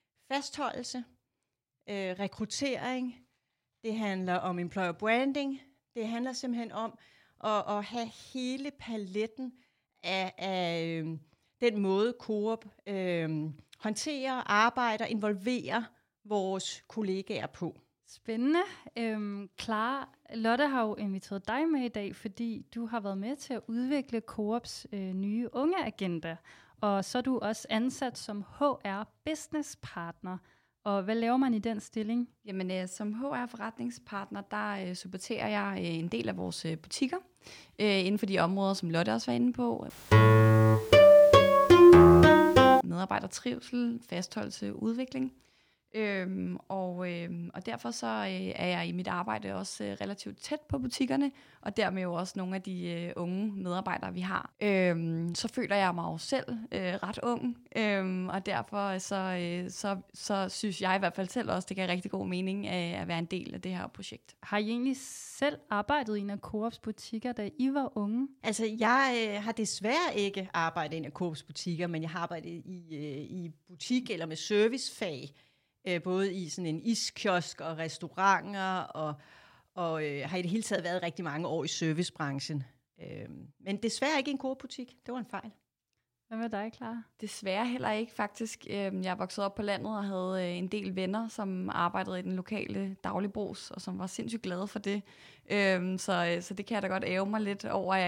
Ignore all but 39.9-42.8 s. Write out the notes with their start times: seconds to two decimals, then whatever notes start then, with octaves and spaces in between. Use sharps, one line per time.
40.12 A2
40.93 D5
41.33 C#5
41.70 F4
41.93 E2
42.23 D#4
42.56 C4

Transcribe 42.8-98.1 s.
Medarbejdertrivsel, fastholdelse, udvikling. Øhm, og, øhm, og derfor så øh, er jeg i mit arbejde også øh, relativt tæt på butikkerne, og dermed jo også nogle af de øh, unge medarbejdere, vi har. Øhm, så føler jeg mig jo selv øh, ret ung, øhm, og derfor så, øh, så, så synes jeg i hvert fald selv også, det giver rigtig god mening at, at være en del af det her projekt. Har I egentlig selv arbejdet i en af Coops butikker, da I var unge? Altså, jeg øh, har desværre ikke arbejdet i en af Coops butikker, men jeg har arbejdet i, øh, i butik eller med servicefag, øh, både i sådan en iskiosk og restauranter, og, og øh, har i det hele taget været rigtig mange år i servicebranchen. Øh, men desværre ikke i en korebutik. Det var en fejl. Hvad med dig, Clara? Desværre heller ikke, faktisk. Øhm, jeg vokset op på landet og havde øh, en del venner, som arbejdede i den lokale dagligbrugs, og som var sindssygt glade for det. Øhm, så, øh, så det kan jeg da godt æve mig lidt over, at jeg